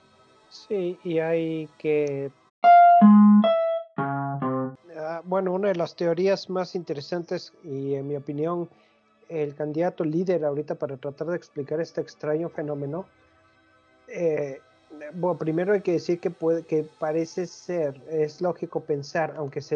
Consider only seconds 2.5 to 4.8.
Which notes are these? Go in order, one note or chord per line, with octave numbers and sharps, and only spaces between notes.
F5
G#3
E5
C#3
C3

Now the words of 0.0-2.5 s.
Sí, y hay que,